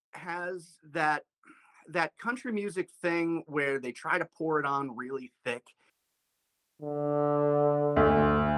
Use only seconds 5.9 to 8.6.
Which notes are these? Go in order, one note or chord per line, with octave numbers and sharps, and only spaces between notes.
D3
D2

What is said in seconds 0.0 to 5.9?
has that that country music thing where they try to pour it on really thick,